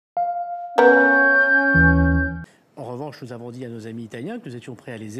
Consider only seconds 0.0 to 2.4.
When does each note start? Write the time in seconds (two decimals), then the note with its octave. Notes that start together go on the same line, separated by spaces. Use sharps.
0.17 F5
0.78 B3 C#4 A#4 G6
1.74 D#2 E3